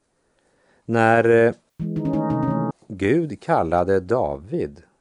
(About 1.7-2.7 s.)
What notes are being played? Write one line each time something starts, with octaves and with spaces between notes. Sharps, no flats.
E3 G#3
D#3 D#4
C#4
A3 D#4
C3 D#4
C#4
E3 A3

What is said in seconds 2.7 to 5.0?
Gud kallade David